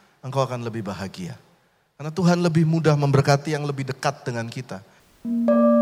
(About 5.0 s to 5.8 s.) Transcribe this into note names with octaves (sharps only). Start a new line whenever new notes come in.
A#3
A#3 D5